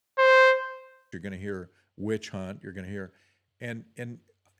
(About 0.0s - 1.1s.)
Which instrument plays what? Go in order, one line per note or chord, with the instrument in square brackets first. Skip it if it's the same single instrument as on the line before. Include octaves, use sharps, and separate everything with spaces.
[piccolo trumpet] C5